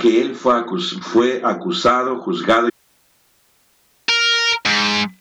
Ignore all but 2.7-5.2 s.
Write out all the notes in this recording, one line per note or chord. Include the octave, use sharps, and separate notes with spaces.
A#4
G#2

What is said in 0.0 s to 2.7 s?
que él fue, fue acusado, juzgado